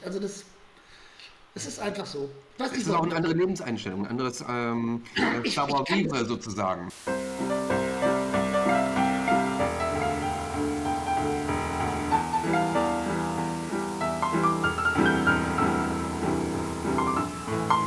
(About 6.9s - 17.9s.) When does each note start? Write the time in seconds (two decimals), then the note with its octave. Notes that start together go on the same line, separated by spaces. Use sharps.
7.07 C2 C5
7.39 C3 G3
7.50 D5
7.70 C2 C5
8.01 C3 G3 D5
8.33 C2 D5
8.54 D5
8.65 C3 G3 F5
8.75 E5
8.96 C2 G5
9.28 C3 G3 F5
9.59 E1 D5
9.80 E5
9.91 D2 D3
10.02 F5
10.22 E1 G5
10.54 D2 D3
10.85 E1 G5
11.06 G5
11.17 D2
11.22 D3
11.48 E1
11.80 D2 D3
12.11 E2 A5
12.33 A5
12.43 E3 G3
12.53 F5
12.75 E2 D5
13.06 E3 G3
13.38 E2
13.69 E3 G3
14.01 E2 E5
14.22 C6
14.33 E3 G3
14.43 D6
14.64 E1 F6
14.78 E6
14.85 F6
14.95 D2 C3 E3 G3
15.06 G6
15.27 E1 F6
15.58 D2 C3 E3 G3 E6
15.91 E1
16.22 D2 C3 E3 G3
16.53 E1
16.85 D2 C3 E3 G3
16.98 C6
17.07 D6
17.16 A#1 E6
17.48 A2 E3
17.70 C6